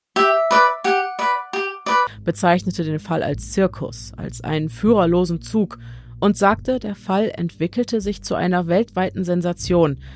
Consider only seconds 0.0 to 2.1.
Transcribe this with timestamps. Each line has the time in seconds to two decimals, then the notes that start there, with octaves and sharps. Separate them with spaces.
0.16 G4 E5
0.51 B4 D5
0.84 G4 F#5
1.19 B4 D5
1.53 G4
1.86 B4 D5